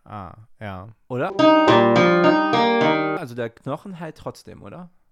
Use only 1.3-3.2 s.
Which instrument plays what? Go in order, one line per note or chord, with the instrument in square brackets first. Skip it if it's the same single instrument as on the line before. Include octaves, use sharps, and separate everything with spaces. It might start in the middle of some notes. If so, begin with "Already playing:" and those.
Already playing: [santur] G3
[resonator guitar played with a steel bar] D#4
[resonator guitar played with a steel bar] A#2 [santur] G3
[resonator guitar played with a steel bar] F3
D#4
A#3
D#3